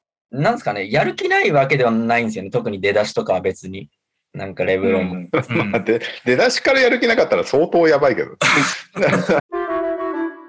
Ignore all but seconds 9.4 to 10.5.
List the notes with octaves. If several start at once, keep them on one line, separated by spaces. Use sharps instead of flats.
F4 G4
E4 F#4
E4 F#4
E4 F#4
D4 E4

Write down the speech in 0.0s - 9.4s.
なんですかね、やる気ないわけではないんですよね。特に出だしとかは別に。なんかレブロンで出だしからやる気なかったら相当やばいけど。